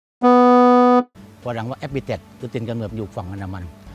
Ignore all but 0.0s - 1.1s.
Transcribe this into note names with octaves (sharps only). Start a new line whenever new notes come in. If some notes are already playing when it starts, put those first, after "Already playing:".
B3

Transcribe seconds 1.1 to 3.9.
พอดังว่าแอปเปิเตคือตินกำเนิดอยู่ฝั่งอันดามัน